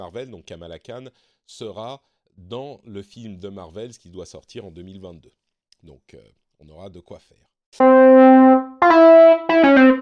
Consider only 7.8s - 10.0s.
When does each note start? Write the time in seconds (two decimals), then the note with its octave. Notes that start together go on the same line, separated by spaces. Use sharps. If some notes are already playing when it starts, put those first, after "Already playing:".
Already playing: C4
8.82 F4
8.90 E4
9.49 E4
9.63 C#4
9.76 C4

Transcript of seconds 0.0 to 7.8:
Marvel donc Kamala Khan sera dans le film de Marvel qui doit sortir en 2022 donc on aura de quoi faire